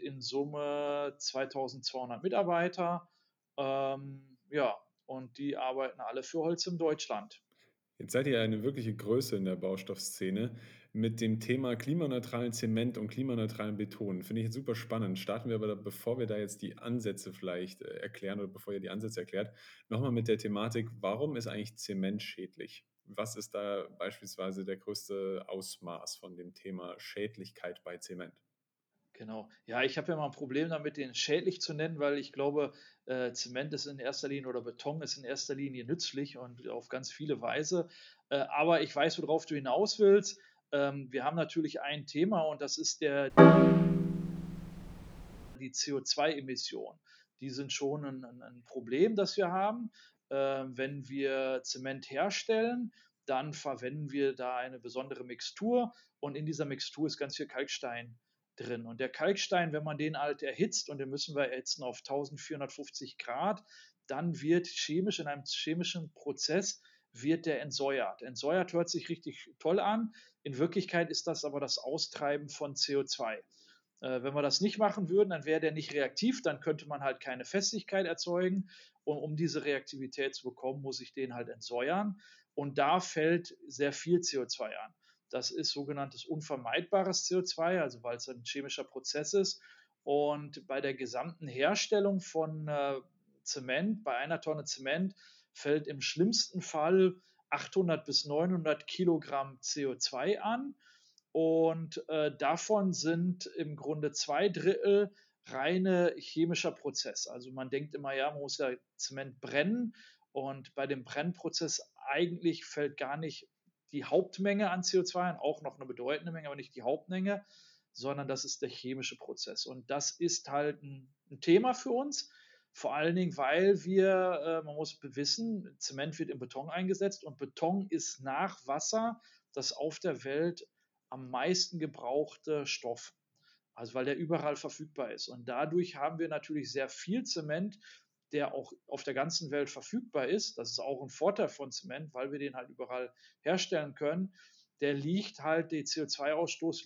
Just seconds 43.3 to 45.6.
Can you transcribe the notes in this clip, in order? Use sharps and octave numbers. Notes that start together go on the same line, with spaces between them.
E3 F#3 C4 E4 G4 B4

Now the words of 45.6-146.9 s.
die CO2-Emission. Die sind schon ein, ein, ein, Problem, das wir haben. Äh, wenn wir Zement herstellen, dann verwenden wir da eine besondere Mixtur und in dieser Mixtur ist ganz viel Kalkstein drin. Und der Kalkstein, wenn man den halt erhitzt, und den müssen wir erhitzen auf 1450 Grad, dann wird chemisch in einem chemischen Prozess wird der entsäuert. Entsäuert hört sich richtig toll an. In Wirklichkeit ist das aber das Austreiben von CO2. Äh, wenn wir das nicht machen würden, dann wäre der nicht reaktiv, dann könnte man halt keine Festigkeit erzeugen. Und um diese Reaktivität zu bekommen, muss ich den halt entsäuern. Und da fällt sehr viel CO2 an. Das ist sogenanntes unvermeidbares CO2, also weil es ein chemischer Prozess ist. Und bei der gesamten Herstellung von äh, Zement, bei einer Tonne Zement, fällt im schlimmsten Fall 800 bis 900 Kilogramm CO2 an. Und äh, davon sind im Grunde zwei Drittel reine chemischer Prozess. Also man denkt immer, ja, man muss ja Zement brennen. Und bei dem Brennprozess eigentlich fällt gar nicht die Hauptmenge an CO2 an, auch noch eine bedeutende Menge, aber nicht die Hauptmenge, sondern das ist der chemische Prozess. Und das ist halt ein, ein Thema für uns. Vor allen Dingen, weil wir, äh, man muss wissen, Zement wird in Beton eingesetzt und Beton ist nach Wasser das auf der Welt am meisten gebrauchte Stoff. Also weil der überall verfügbar ist. Und dadurch haben wir natürlich sehr viel Zement der auch auf der ganzen Welt verfügbar ist, das ist auch ein Vorteil von Zement, weil wir den halt überall herstellen können, der liegt halt, der CO2-Ausstoß